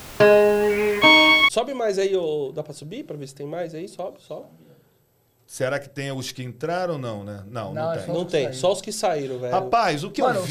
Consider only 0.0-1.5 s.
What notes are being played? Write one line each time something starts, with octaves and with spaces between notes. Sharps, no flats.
G#3
D#4 C#6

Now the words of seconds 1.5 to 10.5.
Sobe mais aí, ô, dá pra subir pra ver se tem mais aí? Sobe, sobe. Será que tem os que entraram? Não, né? Não, não, Não, é tem. só- Não tem, só os que saíram, velho. Rapaz, o que Mano, eu vi...